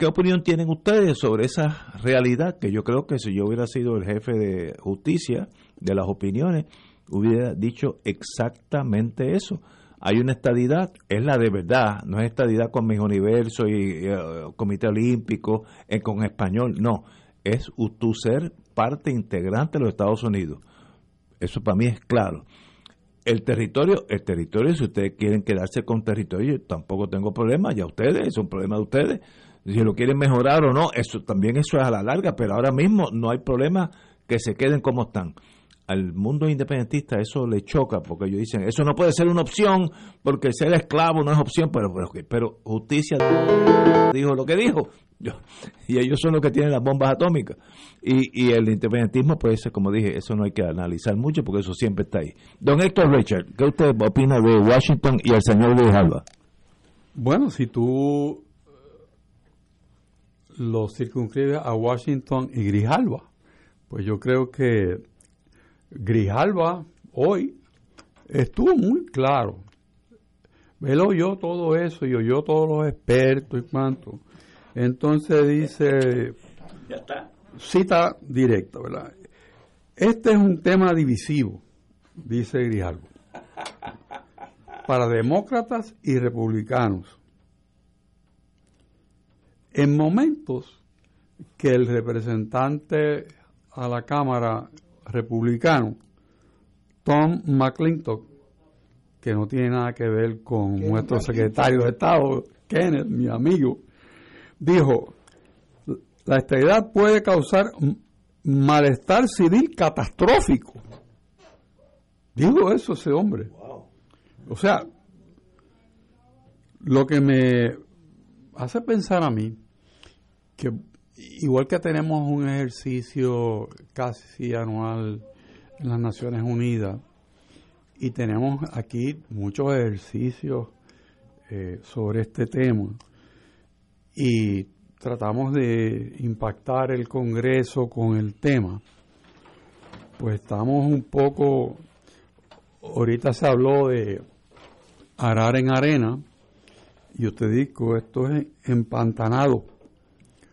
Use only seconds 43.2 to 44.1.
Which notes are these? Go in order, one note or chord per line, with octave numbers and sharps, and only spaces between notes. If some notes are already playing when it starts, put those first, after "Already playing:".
Already playing: C3 A#4
E3
G#3
E3 A4
E3
A4